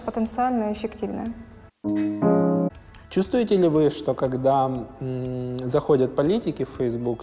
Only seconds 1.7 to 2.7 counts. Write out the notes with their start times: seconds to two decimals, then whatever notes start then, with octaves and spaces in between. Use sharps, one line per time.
1.84 G#2
2.22 F3 G#3 C#4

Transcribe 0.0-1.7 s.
потенциальная и эффективная.